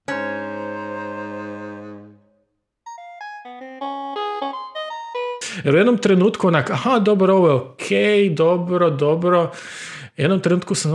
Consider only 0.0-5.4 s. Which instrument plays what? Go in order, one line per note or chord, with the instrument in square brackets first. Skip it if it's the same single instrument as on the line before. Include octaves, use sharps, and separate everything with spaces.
[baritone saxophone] G#2 [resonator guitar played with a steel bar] C#4 [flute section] C5 A#5
[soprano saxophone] A#5
F5
G#5
B3
C4
C#4
G#4
C#4
C6
D#5
A#5
B4